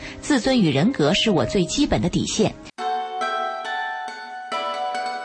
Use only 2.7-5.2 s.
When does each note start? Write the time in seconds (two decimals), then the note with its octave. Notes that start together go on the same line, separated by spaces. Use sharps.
2.78 F#4 A4 C5 F#5
3.21 E5 G5
3.65 F#5 A5
4.08 F#5
4.52 E4 B4 D5 E5
4.74 F#5
4.94 F#5
5.06 F#5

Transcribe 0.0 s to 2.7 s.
自尊与人格是我最基本的底线，